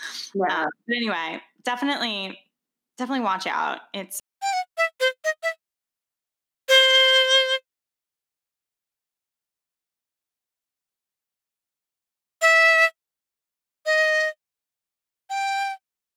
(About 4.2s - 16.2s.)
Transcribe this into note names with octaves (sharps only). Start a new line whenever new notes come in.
G5
F#5
E5
C5
D#5
E5
C5
E5
D#5
G5